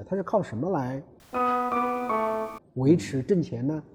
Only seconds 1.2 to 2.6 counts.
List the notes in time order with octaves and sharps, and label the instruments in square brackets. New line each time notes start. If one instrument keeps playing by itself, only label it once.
[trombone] B3 [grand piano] D#6
[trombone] B3 [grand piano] D6
[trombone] A3 [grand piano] C#6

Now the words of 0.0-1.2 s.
它是靠什么来